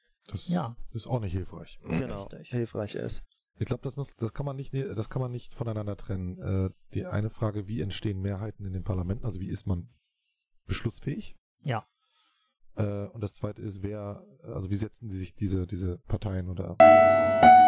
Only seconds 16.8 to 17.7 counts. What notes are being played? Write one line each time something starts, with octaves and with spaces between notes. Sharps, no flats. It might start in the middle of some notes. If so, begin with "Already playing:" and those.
Already playing: E5 F#5
F#5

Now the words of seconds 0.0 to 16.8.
Das ja. ist auch nicht hilfreich. Genau, Richtig. hilfreich ist. Ich glaube, das muss, das kann man nicht, das kann man nicht voneinander trennen. Äh, die eine Frage, wie entstehen Mehrheiten in den Parlamenten? Also wie ist man beschlussfähig? Ja. Äh, und das zweite ist, wer, also wie setzen die sich diese, diese Parteien oder